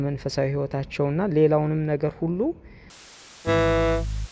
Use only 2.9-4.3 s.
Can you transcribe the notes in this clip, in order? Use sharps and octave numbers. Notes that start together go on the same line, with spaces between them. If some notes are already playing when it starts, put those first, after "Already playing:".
G#1 E3